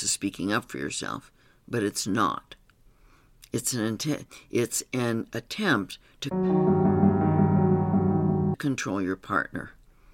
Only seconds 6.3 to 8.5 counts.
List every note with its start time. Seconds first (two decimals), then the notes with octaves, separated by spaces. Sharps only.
6.31 F#3
6.49 D#3
6.67 G2
6.85 G2
7.03 G2
7.21 D#3
7.38 G2
7.56 F#3
7.74 F#3
7.93 G2
8.11 D#3
8.29 G2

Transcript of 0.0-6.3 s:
is speaking up for yourself, but it's not. It's an, it's an attempt to